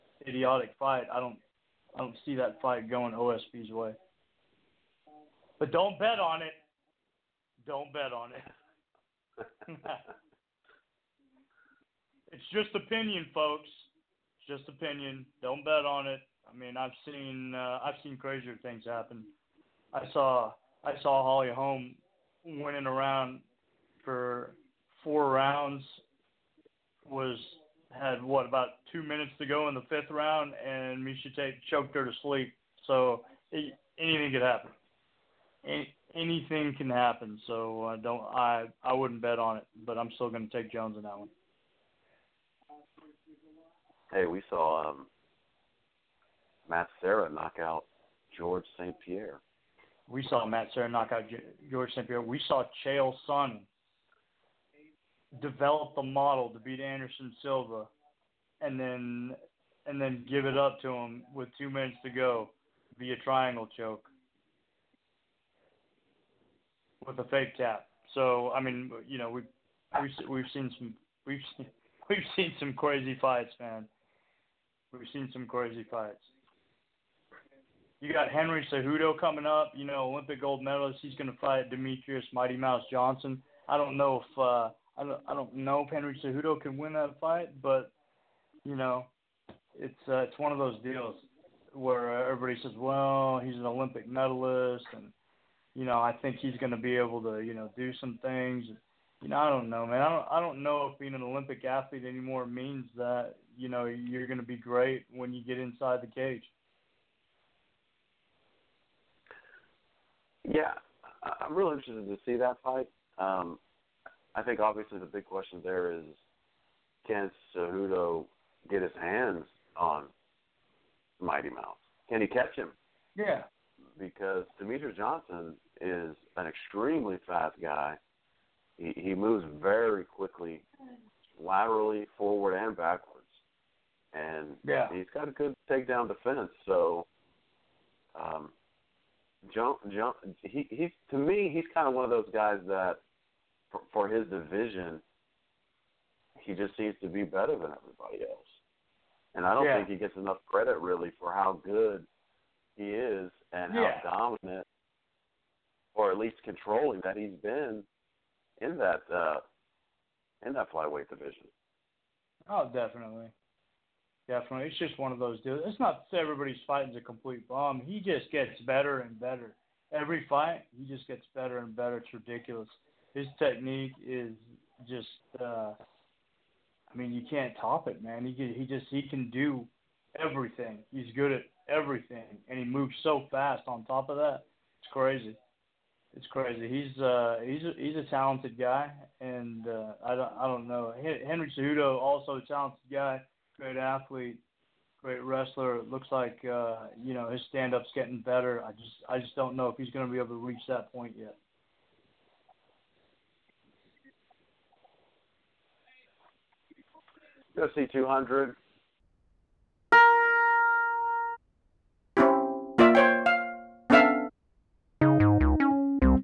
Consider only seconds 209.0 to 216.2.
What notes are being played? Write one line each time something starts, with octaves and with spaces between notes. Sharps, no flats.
A#4
C4 C#4 E4 G4
A#3 F4 A#4 D5 E5
C5 C#5 G5
F5
B3 C#4 D4 A4 E5 F5
C#3 D#4
G#2
C#2
C#4
C2 G3 C4